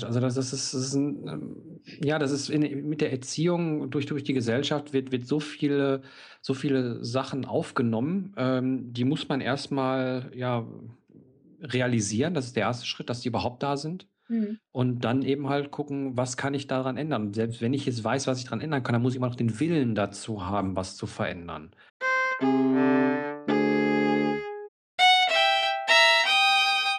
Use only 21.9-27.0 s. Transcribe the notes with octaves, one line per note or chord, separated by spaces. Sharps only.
C5
C3 G#4
D3
D2 G#4
F#5
E5 G5
E5 A#5
G5 D#6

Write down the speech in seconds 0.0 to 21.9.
Also das, das ist, das ist ein, ähm, ja, das ist in, mit der Erziehung durch durch die Gesellschaft wird wird so viele so viele Sachen aufgenommen, ähm, die muss man erstmal ja realisieren. Das ist der erste Schritt, dass die überhaupt da sind. Mhm. Und dann eben halt gucken, was kann ich daran ändern. Selbst wenn ich jetzt weiß, was ich daran ändern kann, dann muss ich immer noch den Willen dazu haben, was zu verändern.